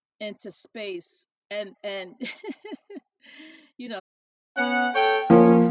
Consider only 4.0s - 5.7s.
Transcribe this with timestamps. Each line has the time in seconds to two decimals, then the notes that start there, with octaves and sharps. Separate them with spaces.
4.57 B3 C#4 F#5
4.94 A4 C#5 G5
5.30 F3 A#3 C#4